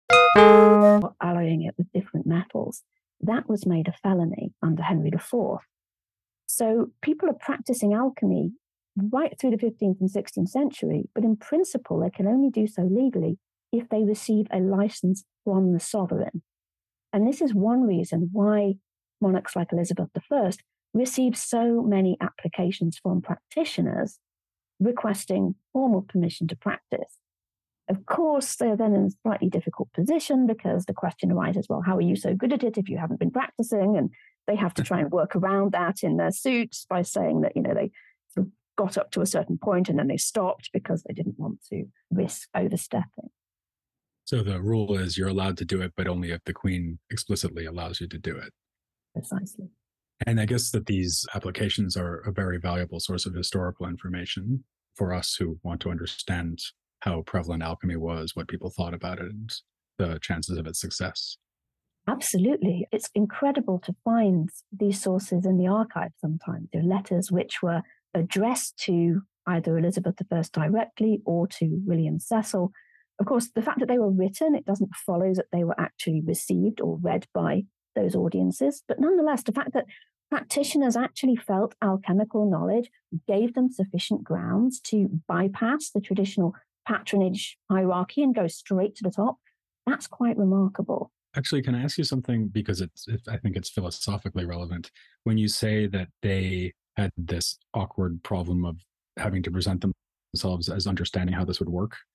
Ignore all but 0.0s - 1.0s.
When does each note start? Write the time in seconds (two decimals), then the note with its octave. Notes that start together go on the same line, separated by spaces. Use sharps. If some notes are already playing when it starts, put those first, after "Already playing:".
0.10 B4 F5 D#6
0.36 G#3 G#4 A4
0.82 D#5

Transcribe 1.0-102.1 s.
alloying it with different metals, that was made a felony under Henry IV. So people are practicing alchemy right through the 15th and 16th century, but in principle, they can only do so legally if they receive a license from the sovereign. And this is one reason why monarchs like Elizabeth I received so many applications from practitioners requesting formal permission to practice. Of course, they're then in a slightly difficult position because the question arises well, how are you so good at it if you haven't been practicing? And they have to try and work around that in their suits by saying that, you know, they sort of got up to a certain point and then they stopped because they didn't want to risk overstepping. So the rule is you're allowed to do it, but only if the queen explicitly allows you to do it. Precisely. And I guess that these applications are a very valuable source of historical information for us who want to understand how prevalent alchemy was, what people thought about it, and the chances of its success. Absolutely. It's incredible to find these sources in the archive sometimes. There are letters which were addressed to either Elizabeth I directly or to William Cecil, of course, the fact that they were written, it doesn't follow that they were actually received or read by those audiences. But nonetheless, the fact that practitioners actually felt alchemical knowledge gave them sufficient grounds to bypass the traditional patronage hierarchy and go straight to the top, that's quite remarkable. Actually, can I ask you something? Because it's, it, I think it's philosophically relevant. When you say that they had this awkward problem of having to present themselves as understanding how this would work,